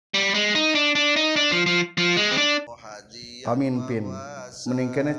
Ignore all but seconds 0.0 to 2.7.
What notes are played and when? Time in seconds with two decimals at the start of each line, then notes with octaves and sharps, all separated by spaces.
0.14 G3
0.34 G#3
0.55 D#4
0.75 D4
0.95 D4
1.16 D#4
1.36 D4
1.52 F3
1.66 F3
1.98 F3
2.17 G#3
2.31 C4
2.38 D4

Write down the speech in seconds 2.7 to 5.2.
amin meningkene